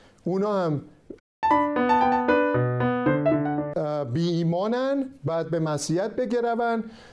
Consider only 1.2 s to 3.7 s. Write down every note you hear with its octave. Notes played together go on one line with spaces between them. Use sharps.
A5
D4 B5
B3
A5
B3 G5
A5
D4 B4
B2
B3
D3 C5
E5
D3
F#5
D4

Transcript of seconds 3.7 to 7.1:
بی ایمانن بعد به مسیحیت بگرون